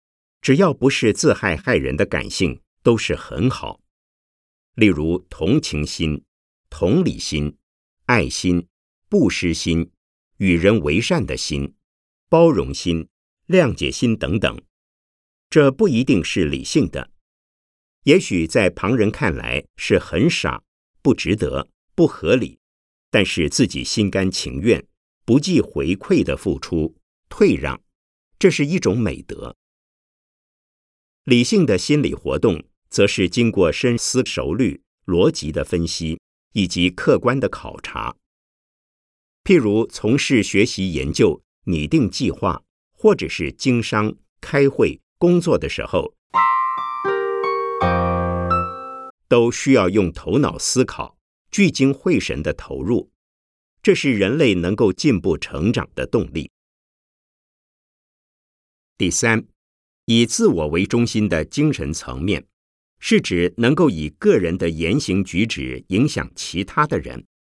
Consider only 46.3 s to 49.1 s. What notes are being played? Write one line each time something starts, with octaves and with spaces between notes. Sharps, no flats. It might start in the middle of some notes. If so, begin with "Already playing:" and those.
A#5 C6 D6 E6 B6
D6
G4 A#4
C#6
F2 D#5 G5 C#6 D6
E6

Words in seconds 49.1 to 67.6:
都需要用头脑思考，聚精会神的投入。这是人类能够进步成长的动力。第三，以自我为中心的精神层面，是指能够以个人的言行举止影响其他的人，